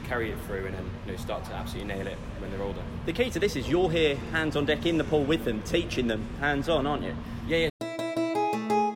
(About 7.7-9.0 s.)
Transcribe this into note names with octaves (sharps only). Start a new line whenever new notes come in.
E4
E4
E4
G#4
A3
G#4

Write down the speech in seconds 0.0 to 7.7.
carry it through and then you know, start to absolutely nail it when they're older. The key to this is you're here, hands on deck, in the pool with them, teaching them hands on, aren't you? Yeah, yeah,